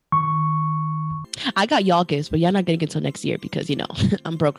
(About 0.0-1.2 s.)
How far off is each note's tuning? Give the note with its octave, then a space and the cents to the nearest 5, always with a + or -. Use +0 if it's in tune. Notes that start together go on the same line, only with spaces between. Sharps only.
D#3 +0 C#6 +0